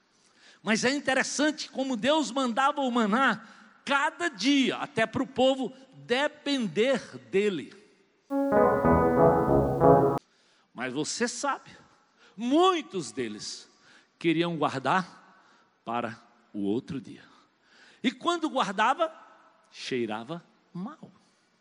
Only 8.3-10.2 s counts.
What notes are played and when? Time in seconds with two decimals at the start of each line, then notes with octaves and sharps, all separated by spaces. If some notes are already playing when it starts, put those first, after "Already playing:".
Already playing: C#4
8.52 G#3 B3
8.85 E2 B3
9.17 C#3 E3 A3
9.48 C#2
9.81 C#3 E3